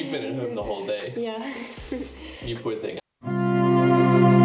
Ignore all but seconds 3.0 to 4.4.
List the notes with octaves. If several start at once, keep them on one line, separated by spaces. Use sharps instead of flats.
C3 G3 F4